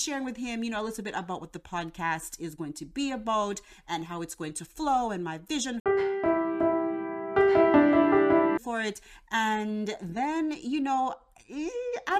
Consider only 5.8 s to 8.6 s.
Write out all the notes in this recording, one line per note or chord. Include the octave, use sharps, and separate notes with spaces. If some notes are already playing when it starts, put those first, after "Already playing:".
G4
E4
E4
G4
E4
D4
E4
G4
E4